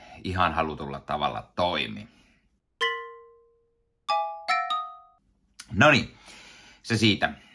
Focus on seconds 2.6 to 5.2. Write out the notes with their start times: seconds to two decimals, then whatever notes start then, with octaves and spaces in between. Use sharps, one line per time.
2.81 A#4 C6 A6 B6 F#7
4.09 E5 G#5 D6
4.48 F5 F#5 E6 A6 A#6 D7
4.70 D#6